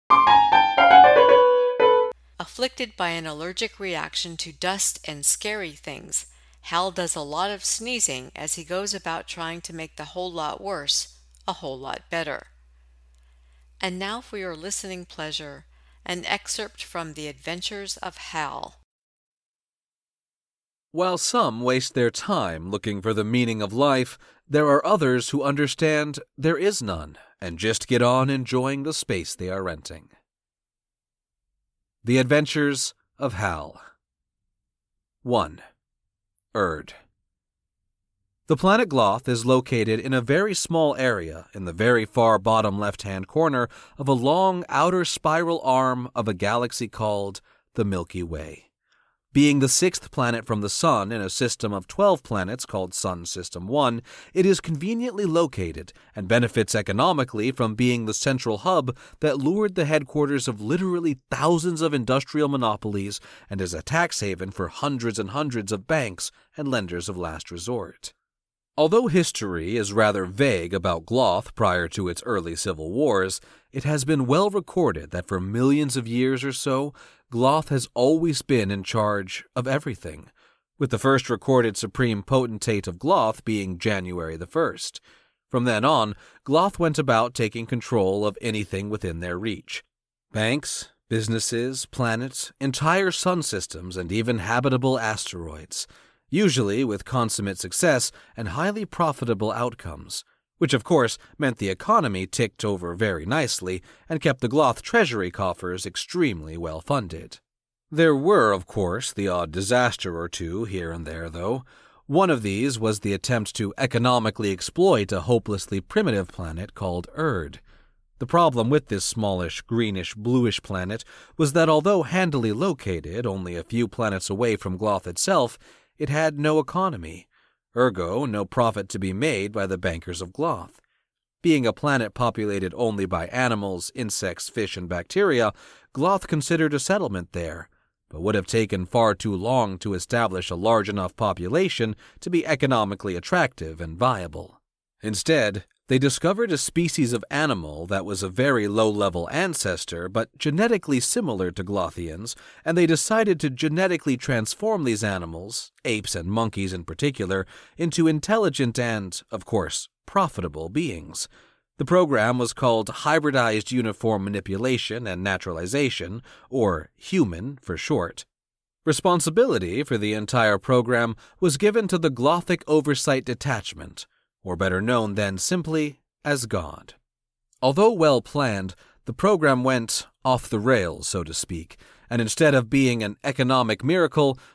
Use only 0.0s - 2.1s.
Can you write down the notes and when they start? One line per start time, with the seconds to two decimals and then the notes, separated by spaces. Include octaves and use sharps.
0.10 C6 D6
0.27 G#5 A#5
0.52 G5 A5
0.77 F5 G5
0.91 F#5 G#5
1.04 C5 D5
1.16 B4 C#5
1.29 B4 C#5
1.80 A4 B4